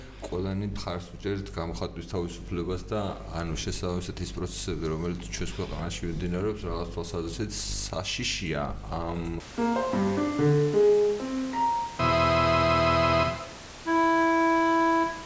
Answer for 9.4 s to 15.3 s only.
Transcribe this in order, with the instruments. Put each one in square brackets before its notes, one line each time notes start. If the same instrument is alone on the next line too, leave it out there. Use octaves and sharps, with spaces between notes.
[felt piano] A#3
C5
G2
D4
D3
G#3
C4
A#5
[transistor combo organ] E2 B2 C5 E5 D#6
[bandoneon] E4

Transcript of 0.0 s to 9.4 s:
ყველანი მხარს უჭერთ გამოხატვის თავისუფლებას და ანუ შესაძლოა ის პროცესები რომელიც ჩვენს ქვეყანაში მიმდინარეობს რაღაც თვალსაზრისით საშიშია ამ